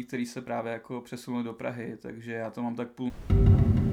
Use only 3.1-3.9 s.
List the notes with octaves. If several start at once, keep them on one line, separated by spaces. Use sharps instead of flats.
G1
F1
B2
G3